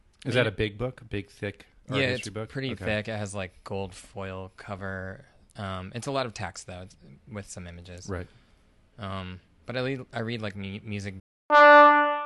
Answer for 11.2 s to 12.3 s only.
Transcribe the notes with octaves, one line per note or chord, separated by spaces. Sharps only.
D4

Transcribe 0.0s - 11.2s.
Is that a big book? A big, thick art yeah history it's book? pretty Okay. thick it has like gold foil cover um, it's a lot of text though it's, with some images Right. um, but I read, I read like mu- music